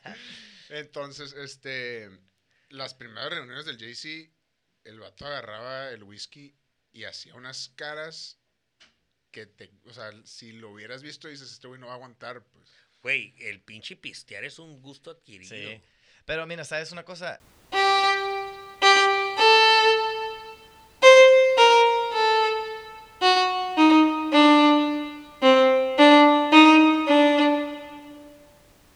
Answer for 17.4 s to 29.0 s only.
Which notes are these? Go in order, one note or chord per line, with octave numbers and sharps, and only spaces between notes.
G4
G4
A4
C5
A#4
A4
F#4
D#4
D4
C4
D4
D#4
D4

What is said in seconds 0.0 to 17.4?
Entonces, este, las primeras reuniones del JC, el vato agarraba el whisky y hacía unas caras que te, o sea, si lo hubieras visto dices, este güey no va a aguantar, pues. Güey, el pinche pistear es un gusto adquirido. Sí. Pero mira, ¿sabes una cosa?